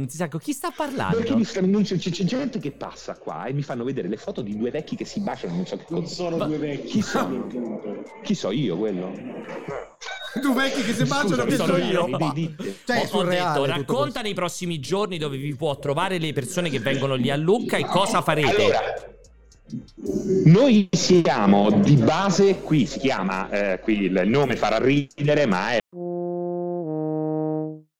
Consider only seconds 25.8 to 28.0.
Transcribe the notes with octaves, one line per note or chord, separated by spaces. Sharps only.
F3
D#3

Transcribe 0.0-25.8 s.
Non si sa con chi sta parlando? Perché mi sta- non c'è, c'è gente che passa qua e mi fanno vedere le foto di due vecchi che si baciano, non so che Non sono due vecchi. Chi so? Chi so io quello? Due vecchi che si baciano che sono so io. Cioè, Ho- ho, detto, racconta nei prossimi giorni dove vi può trovare le persone che vengono lì a Lucca e cosa farete. Allora, noi siamo di base qui, si chiama, eh, qui il nome farà ridere, ma è